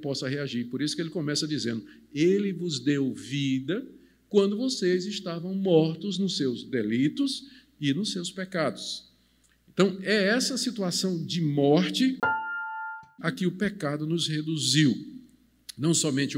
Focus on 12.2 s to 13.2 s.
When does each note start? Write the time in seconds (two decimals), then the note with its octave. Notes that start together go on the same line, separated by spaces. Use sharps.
12.23 A5 F6